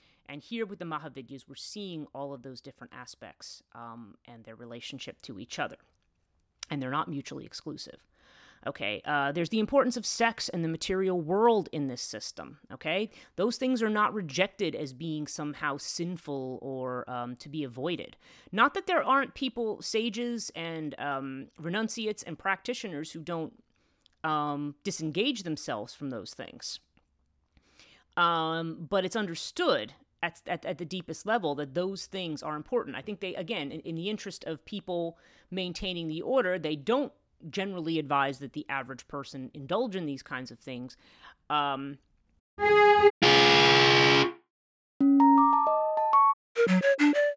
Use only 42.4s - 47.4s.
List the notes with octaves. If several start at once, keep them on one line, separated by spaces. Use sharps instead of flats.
G#4
F4 G#4
C#4
A#5
D6
A5
D#5
A5
C#6
A#4
F#3
C#5
D4
D5